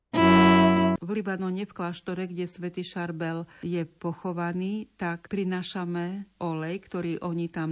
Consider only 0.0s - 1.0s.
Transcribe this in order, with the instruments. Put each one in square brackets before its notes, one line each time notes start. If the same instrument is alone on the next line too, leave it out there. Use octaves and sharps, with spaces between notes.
[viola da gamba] F#2 E4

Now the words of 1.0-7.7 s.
V Libanone, v kláštore, kde svätý Šarbel je pochovaný, tak prinášame olej, ktorý oni tam